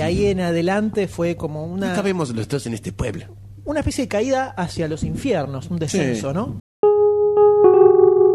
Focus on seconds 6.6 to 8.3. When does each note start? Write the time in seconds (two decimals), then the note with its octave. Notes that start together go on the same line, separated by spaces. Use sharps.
6.83 G#4
7.37 G#4
7.64 F#4
7.74 G4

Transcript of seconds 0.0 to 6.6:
de ahí en adelante fue como una, cabemos los dos en este pueblo. Una especie de caída hacia los infiernos, un descenso, Sí, ¿no?